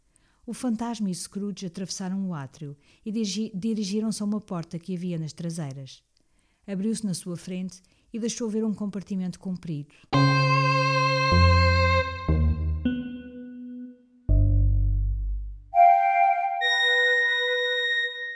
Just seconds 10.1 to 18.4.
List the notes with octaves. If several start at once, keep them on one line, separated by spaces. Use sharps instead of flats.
C#3 C5
F2
D#2
B3
G1
F5 G5
B4 A#6